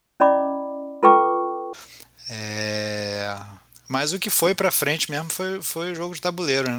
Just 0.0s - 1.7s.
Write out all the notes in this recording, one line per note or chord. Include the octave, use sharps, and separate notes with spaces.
C#4 E4 D5 D#5 B5 D6
F4 A4 B4 G5 C#6 D6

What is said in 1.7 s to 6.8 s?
É, Mas o que foi pra frente mesmo foi, foi o jogo de tabuleiro, né?